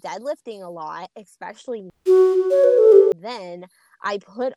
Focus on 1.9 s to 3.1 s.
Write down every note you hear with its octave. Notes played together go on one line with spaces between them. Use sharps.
F#4
C#5
B4
A4
G4